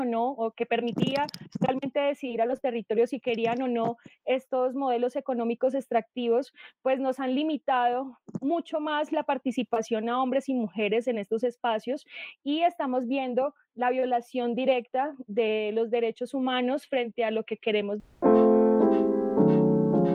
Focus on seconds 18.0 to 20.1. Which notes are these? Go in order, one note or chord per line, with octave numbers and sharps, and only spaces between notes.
A3 C4 F4
G#3 C4 E4 G4
D#3 F#3 A3 C#4
F3 G#3 C#4